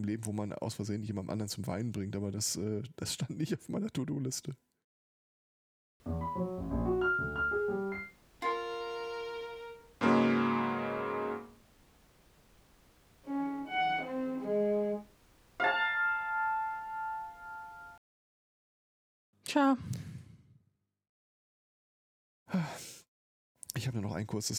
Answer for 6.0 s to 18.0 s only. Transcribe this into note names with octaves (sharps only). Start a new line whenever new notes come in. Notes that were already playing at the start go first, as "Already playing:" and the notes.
E2
B5
F#3
A1
A#1
F#4
F6
D2
F6
G#4
G3
C7
F4 A#4
G#2 C#3 F#3 G#3 A#3 B3
C#4
F#5
C4
G#3
F5 A5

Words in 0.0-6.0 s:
im Leben, wo man aus Versehen jemandem anderen zum Weinen bringt, aber das, äh, das stand nicht auf meiner To-Do-Liste.